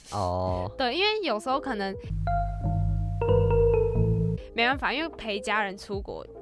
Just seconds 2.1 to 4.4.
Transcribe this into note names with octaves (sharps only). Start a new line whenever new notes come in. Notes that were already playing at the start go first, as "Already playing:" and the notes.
Already playing: G1 G2 D#3
F5
G1 G2 D#3
A#4
G1 G2 D#3 B4
A#4
A4
A#1 A2 E3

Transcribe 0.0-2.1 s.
哦，对，因为有时候可能